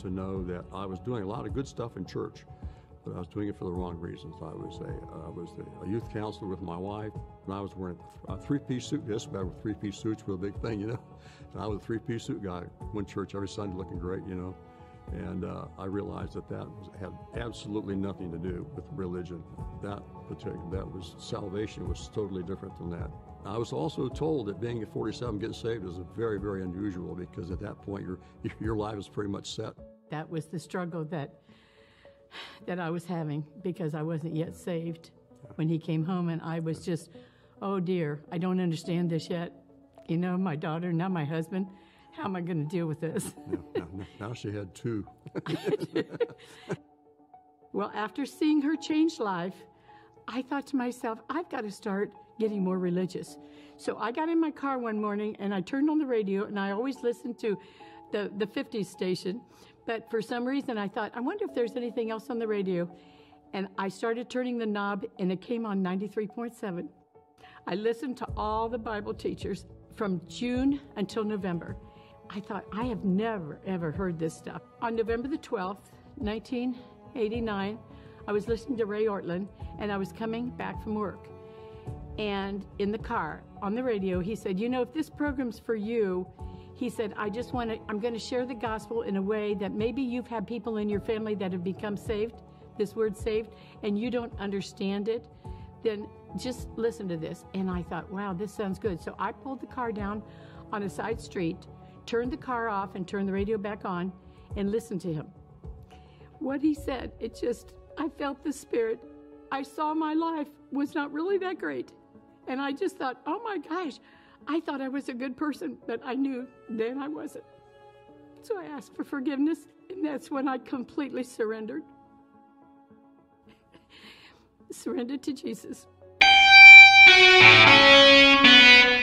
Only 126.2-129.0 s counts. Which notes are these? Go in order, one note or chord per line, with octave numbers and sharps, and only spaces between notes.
G5
F#4
A2
C#4
B3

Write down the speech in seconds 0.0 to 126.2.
to know that I was doing a lot of good stuff in church, but I was doing it for the wrong reasons. I was a, I was a youth counselor with my wife, and I was wearing a three-piece suit. Bad with three-piece suits were a big thing, you know. And I was a three-piece suit guy. Went to church every Sunday looking great, you know. And uh, I realized that that was, had absolutely nothing to do with religion. That particular, that was salvation was totally different than that. I was also told that being at 47 getting saved is very, very unusual because at that point your your life is pretty much set. That was the struggle that that I was having because I wasn't yet saved when he came home, and I was just, oh dear, I don't understand this yet. You know, my daughter, now my husband. How am I going to deal with this? Now, she had two. Well, after seeing her change life, I thought to myself, I've got to start getting more religious. So I got in my car one morning and I turned on the radio, and I always listened to the, the 50s station. But for some reason, I thought, I wonder if there's anything else on the radio. And I started turning the knob, and it came on 93.7. I listened to all the Bible teachers from June until November. I thought, I have never, ever heard this stuff. On November the 12th, 1989, I was listening to Ray Ortlund and I was coming back from work. And in the car, on the radio, he said, You know, if this program's for you, he said, I just want to, I'm going to share the gospel in a way that maybe you've had people in your family that have become saved, this word saved, and you don't understand it. Then just listen to this. And I thought, wow, this sounds good. So I pulled the car down on a side street, turned the car off, and turned the radio back on and listened to him. What he said, it just, I felt the spirit. I saw my life was not really that great. And I just thought, oh my gosh, I thought I was a good person, but I knew then I wasn't. So I asked for forgiveness, and that's when I completely surrendered. surrendered to Jesus.